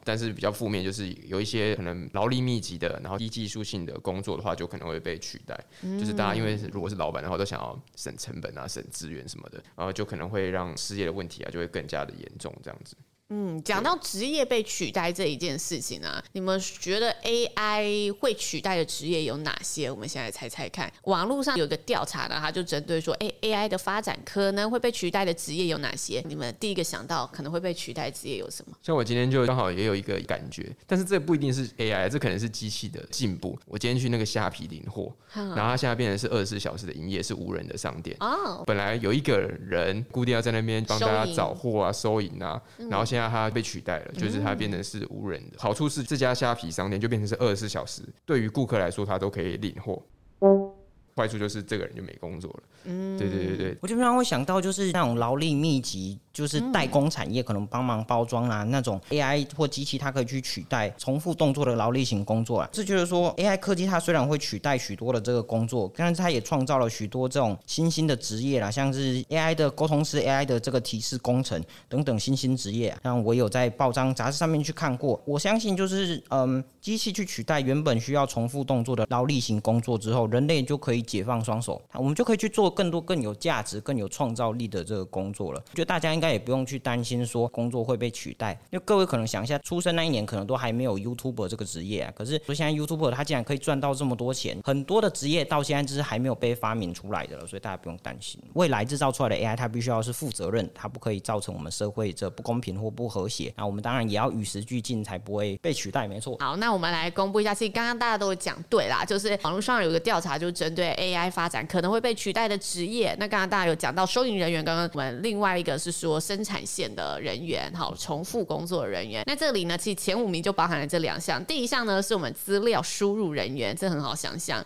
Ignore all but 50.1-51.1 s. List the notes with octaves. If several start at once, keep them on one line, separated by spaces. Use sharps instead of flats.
G3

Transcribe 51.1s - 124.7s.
坏处就是这个人就没工作了。嗯，对对对对。我基本上会想到就是那种劳力密集，就是代工产业，可能帮忙包装啊那种 AI 或机器，它可以去取代重复动作的劳力型工作啊。这就是说，AI 科技它虽然会取代许多的这个工作，但是它也创造了许多这种新兴的职业啦，像是 AI 的沟通师、AI 的这个提示工程等等新兴职业啊。像我有在报章。杂志上面去看过，我相信就是嗯，机器去取代原本需要重复动作的劳力型工作之后，人类就可以解放双手，我们就可以去做更多更有价值、更有创造力的这个工作了。我觉得大家应该也不用去担心说工作会被取代。因为各位可能想一下，出生那一年可能都还没有 YouTuber 这个职业啊，可是说现在 YouTuber 他竟然可以赚到这么多钱，很多的职业到现在就是还没有被发明出来的了，所以大家不用担心，未来制造出来的 AI 它必须要是负责任，它不可以造成我们社会这不公平或不和谐。那我们当然也要与时俱进，才不会被取代。没错。好，那我们来公布一下，其实刚刚大家都有讲对啦，就是网络上有一个调查，就针对 AI 发展可能会被取代的职业。那刚刚大家有讲到收银人员，刚刚我们另外一个是说生产线的人员，好，重复工作的人员。那这里呢，其实前五名就包含了这两项。第一项呢，是我们资料输入人员，这很好想象。